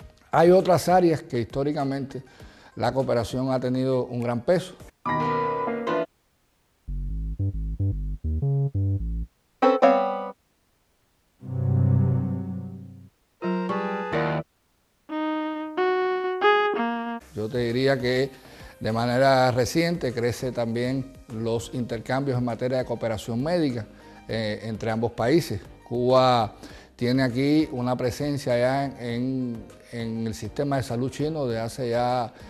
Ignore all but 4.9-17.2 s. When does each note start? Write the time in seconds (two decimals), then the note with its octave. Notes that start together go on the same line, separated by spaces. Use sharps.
5.06 D#2 B2 B5 D6 A#6
5.20 B1 B3 C#4 A#4
5.67 A#3
5.87 E3 F3 B3 D4 F4 B4 C6
6.88 F#1
7.10 G#1
7.39 G2
7.54 G#1
7.80 G2
7.92 G1
8.24 D#2
8.42 C#3
8.75 G2
9.00 A1
9.62 C4 C#4 A4 B4 C5
9.82 G3 B3 C4 C#5 F5
11.41 G2 C3 F#3
13.42 F#3 F4 A#4 C5 A#5
13.69 G3 G#4 B4 A5 C#6
14.12 D#2 E4 F4 A#4 D5 F#5
15.10 D#4
15.77 F#4
16.42 G#4
16.77 A#3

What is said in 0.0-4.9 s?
Hay otras áreas que históricamente la cooperación ha tenido un gran peso.